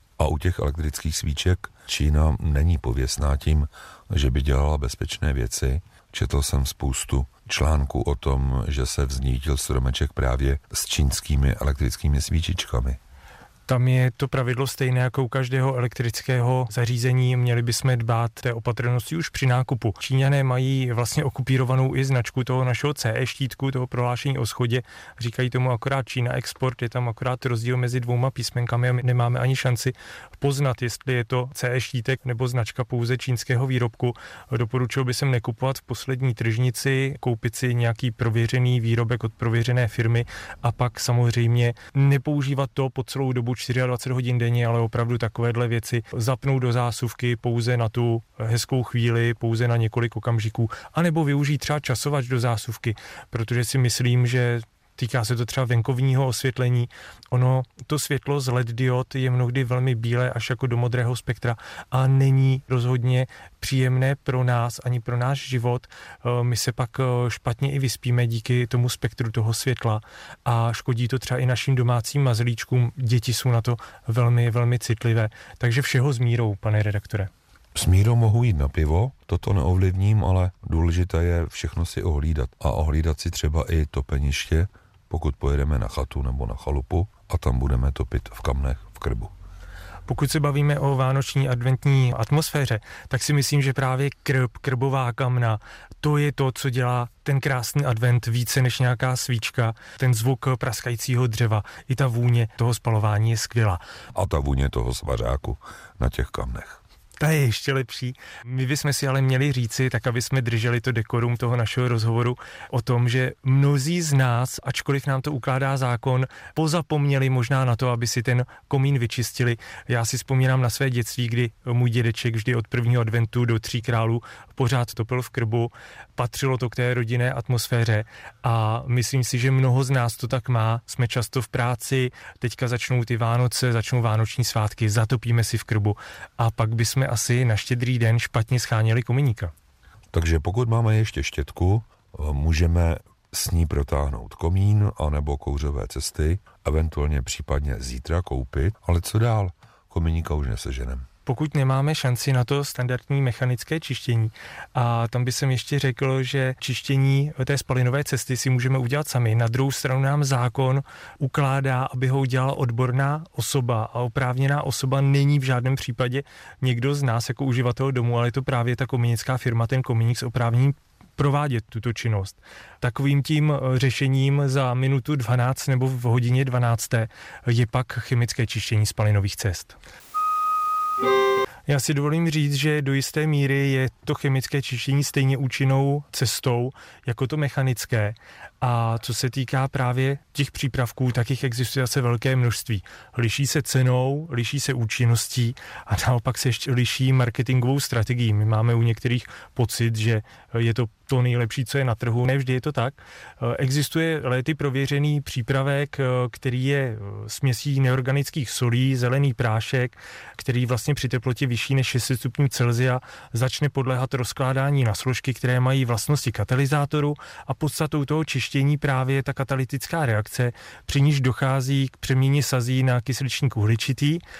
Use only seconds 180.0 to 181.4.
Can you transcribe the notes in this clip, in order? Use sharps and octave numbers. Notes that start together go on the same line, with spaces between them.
D#6
G4 C5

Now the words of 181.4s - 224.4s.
Já si dovolím říct, že do jisté míry je to chemické čištění stejně účinnou cestou jako to mechanické. A co se týká právě těch přípravků, tak jich existuje asi velké množství. Liší se cenou, liší se účinností a naopak se ještě liší marketingovou strategií. My máme u některých pocit, že je to to nejlepší, co je na trhu. Nevždy je to tak. Existuje léty prověřený přípravek, který je směsí neorganických solí, zelený prášek, který vlastně při teplotě vyšší než 600 stupňů Celsia začne podléhat rozkládání na složky, které mají vlastnosti katalyzátoru. A podstatou toho čištění právě je ta katalytická reakce, při níž dochází k přeměně sazí na kysličník uhličitý.